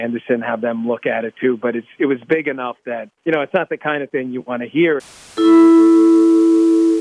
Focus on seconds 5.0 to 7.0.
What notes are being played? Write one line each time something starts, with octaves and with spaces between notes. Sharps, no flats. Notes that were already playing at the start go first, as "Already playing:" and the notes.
E4 A4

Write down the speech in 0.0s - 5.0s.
Anderson, have them look at it too. But it's it was big enough that you know it's not the kind of thing you want to hear,